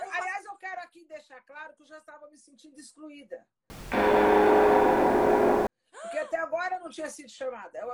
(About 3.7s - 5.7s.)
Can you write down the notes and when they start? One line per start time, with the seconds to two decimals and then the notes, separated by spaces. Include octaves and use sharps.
3.93 D2 G#2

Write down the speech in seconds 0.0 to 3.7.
Aliás, eu quero aqui deixar claro que eu já estava me sentindo excluída.